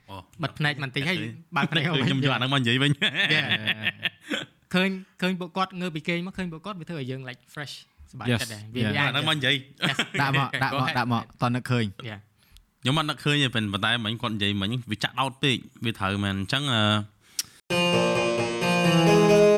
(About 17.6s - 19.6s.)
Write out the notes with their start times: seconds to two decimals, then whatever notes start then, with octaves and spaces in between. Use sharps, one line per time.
17.70 F3
17.93 A#2
18.16 A#2
18.38 A#2
18.62 F3
18.84 E3
19.07 G#3
19.29 G#3